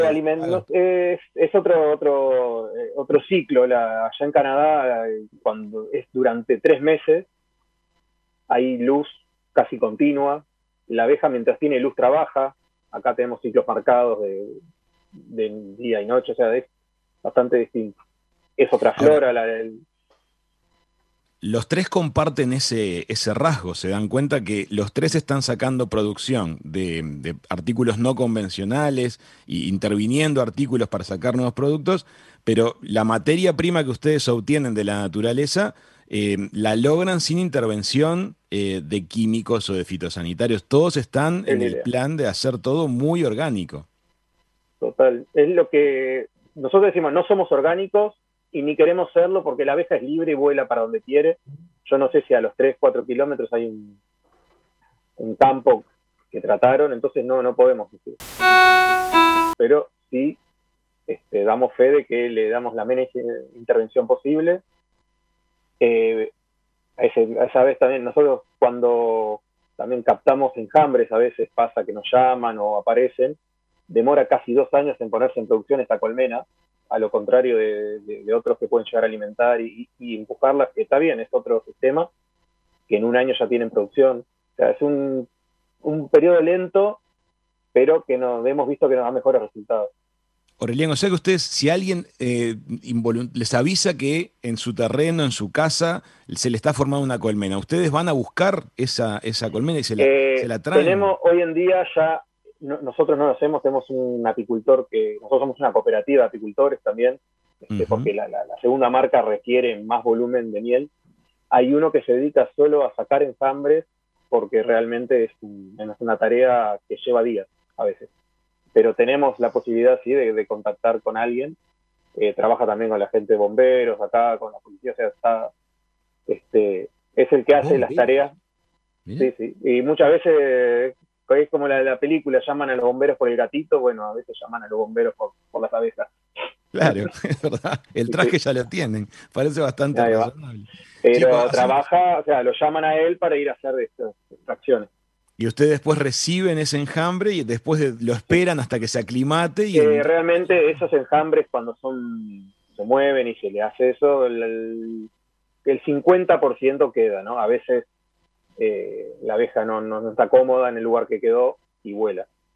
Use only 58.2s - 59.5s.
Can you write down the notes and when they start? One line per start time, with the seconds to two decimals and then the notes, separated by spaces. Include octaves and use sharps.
58.40 F#4
59.12 E4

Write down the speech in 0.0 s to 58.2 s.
Eh, alimentos, es, es, otro, otro, eh, otro ciclo. La, allá en Canadá, cuando es durante tres meses, hay luz casi continua. La abeja, mientras tiene luz, trabaja. Acá tenemos ciclos marcados de de día y noche, o sea, es bastante distinto. Es otra flora, la del... Los tres comparten ese, ese rasgo, se dan cuenta que los tres están sacando producción de, artículos no convencionales e interviniendo artículos para sacar nuevos productos, pero la materia prima que ustedes obtienen de la naturaleza eh, la logran sin intervención eh, de químicos o de fitosanitarios. Todos están en el plan de hacer todo muy orgánico. Total. Es lo que nosotros decimos, no somos orgánicos y ni queremos serlo porque la abeja es libre y vuela para donde quiere. Yo no sé si a los 3, 4 kilómetros hay un, campo que trataron, entonces no, no podemos decir.